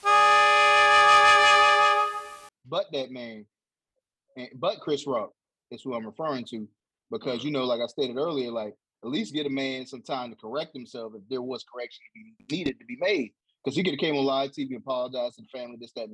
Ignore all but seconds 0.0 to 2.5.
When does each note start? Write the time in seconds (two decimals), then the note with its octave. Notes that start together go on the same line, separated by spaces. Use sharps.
0.05 G#4 D5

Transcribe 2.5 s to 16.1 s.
but that man, and but Chris Rock. Is who I'm referring to because you know, like I stated earlier, like at least get a man some time to correct himself if there was correction to be needed to be made. Because he could have came on live TV, apologized to the family, this, that, and